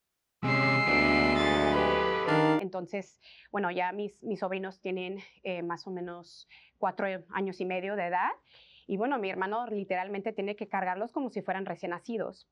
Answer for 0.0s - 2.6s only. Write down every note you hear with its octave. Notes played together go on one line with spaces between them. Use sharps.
C3 G#3 C#4 E6 C7
D2 B3 D4
A4 D#5 A6
G4 B4
D#3 D4 F5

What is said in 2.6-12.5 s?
Entonces, bueno, ya mis, sobrinos tienen más o menos cuatro años y medio de edad. Y bueno, mi hermano literalmente tiene que cargarlos como si fueran recién nacidos.